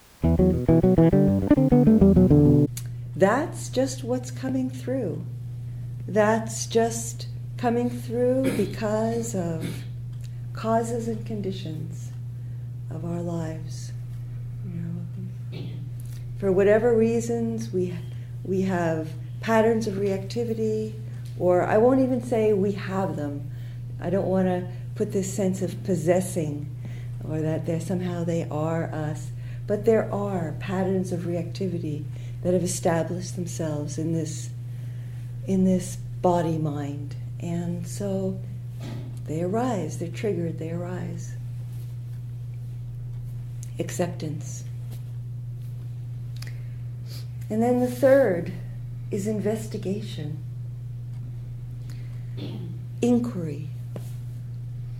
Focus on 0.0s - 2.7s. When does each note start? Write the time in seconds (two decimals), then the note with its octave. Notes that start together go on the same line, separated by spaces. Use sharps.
0.24 E2 E3
0.39 E2 F#3
0.53 B2
0.69 B2 E3
0.83 B2 F#3
0.98 B2 E3
1.13 D3 G3
1.28 G2
1.42 G2
1.51 D4
1.57 D3 C4
1.71 D3 B3
1.87 G2 A3
2.01 E2 G3
2.16 B2 F#3
2.30 E2 D3
2.45 B2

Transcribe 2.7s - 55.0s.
that's just what's coming through. That's just coming through because of causes and conditions of our lives for whatever reasons, we, we have patterns of reactivity, or I won't even say we have them. I don't want to put this sense of possessing or that they're, somehow they are us. But there are patterns of reactivity that have established themselves in this, in this body mind. And so they arise, they're triggered, they arise. Acceptance. And then the third is investigation, inquiry.